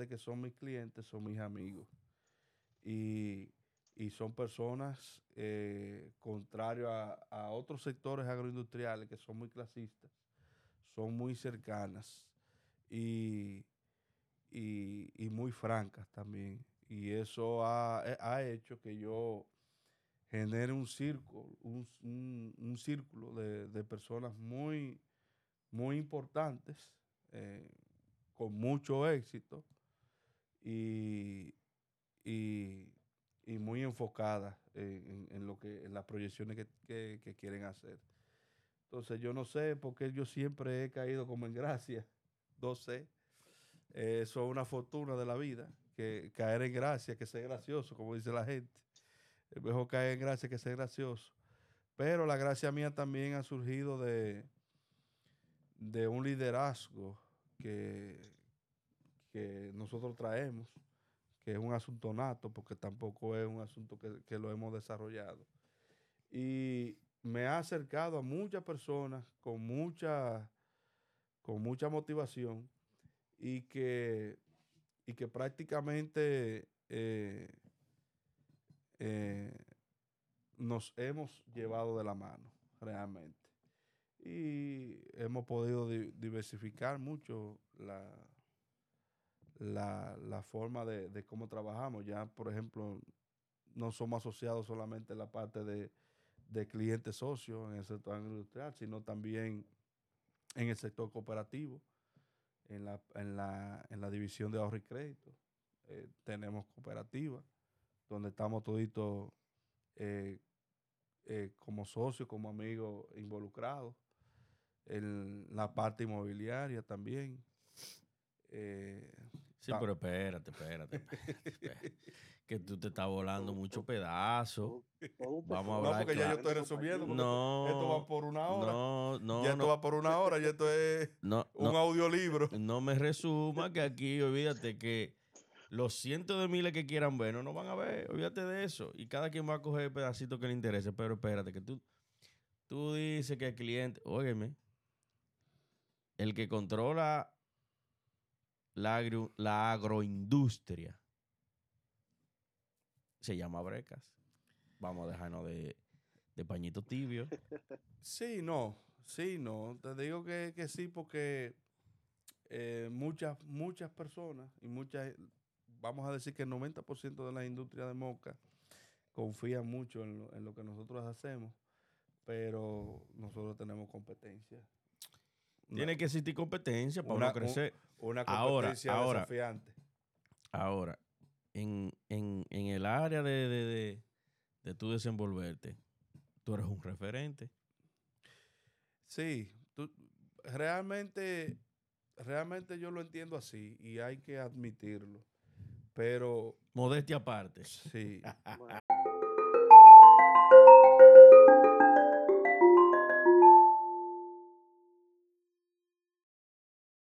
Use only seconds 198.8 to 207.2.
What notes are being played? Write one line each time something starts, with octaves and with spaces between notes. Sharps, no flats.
G5
A4
A4
A4
A#4
A5
A5
C6
F5
C6
C5
A#5
G5
C5
C5
A4
D4
A4
D4
D5
D5
G4
F5
F4
C6
D#5
D#5
F4
A5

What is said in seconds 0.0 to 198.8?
de que son mis clientes, son mis amigos. Y, y son personas eh, contrario a, a otros sectores agroindustriales que son muy clasistas, son muy cercanas y, y- muy francas también. Y eso ha, eh, ha hecho que yo genere un círculo, un, círculo de, de personas muy, muy importantes, eh, con mucho éxito y, y- muy enfocadas en, en- en lo que, en las proyecciones que, que- que quieren hacer. Entonces yo no sé por qué yo siempre he caído como en gracia. No sé. Eso es una fortuna de la vida. Que caer en gracia, que ser gracioso, como dice la gente. Es mejor caer en gracia que ser gracioso. Pero la gracia mía también ha surgido de, de un liderazgo que, que nosotros traemos, que es un asunto nato, porque tampoco es un asunto que, que lo hemos desarrollado. Y me ha acercado a muchas personas con mucha, con mucha motivación y que, y que prácticamente eh, eh, nos hemos llevado de la mano, realmente. Y hemos podido di- diversificar mucho la, la, la forma de, de cómo trabajamos. Ya, por ejemplo, no somos asociados solamente en la parte de, de clientes socios en el sector industrial, sino también en el sector cooperativo, en la, en la, en la división de ahorro y crédito. Eh, tenemos cooperativa, donde estamos toditos eh, eh, como socios, como amigos involucrados. En la parte inmobiliaria también. Sí, pero espérate, espérate, espérate, espérate. Que tú te estás volando mucho pedazo. Vamos a no, hablar porque ya yo estoy resumiendo. No. Esto va por una hora. No, no, ya esto no, va por una hora, ya esto es no, un no, audiolibro. no me resuma que aquí, olvídate que los cientos de miles que quieran ver no nos van a ver, olvídate de eso. Y cada quien va a coger el pedacito que le interese, pero espérate, que tú, tú dices que el cliente, óyeme, el que controla la, agro- la agroindustria se llama Brecas. Vamos a dejarnos de, de pañito tibio. Sí, no, sí, no. Te digo que, que sí porque eh, muchas, muchas personas y muchas, vamos a decir que el 90% de la industria de moca confían mucho en lo, en lo que nosotros hacemos, pero nosotros tenemos competencia. Tiene que existir competencia para Una- uno crecer. Una Ahora, competencia ahora. desafiante. Ahora, en, en- en el área de, de, de, de tú desenvolverte, tú eres un referente. Sí, tú- realmente, realmente yo lo entiendo así y hay que admitirlo. Pero Modestia aparte. sí, Bueno,